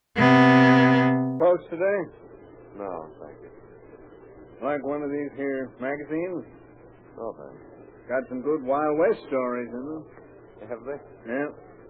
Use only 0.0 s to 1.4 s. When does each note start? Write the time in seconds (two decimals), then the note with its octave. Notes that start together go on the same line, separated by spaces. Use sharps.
0.17 C3 B3